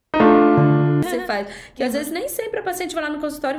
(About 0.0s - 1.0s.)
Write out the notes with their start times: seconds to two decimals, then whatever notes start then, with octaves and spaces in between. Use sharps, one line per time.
0.14 D#4
0.20 A3 D4 F4
0.57 D3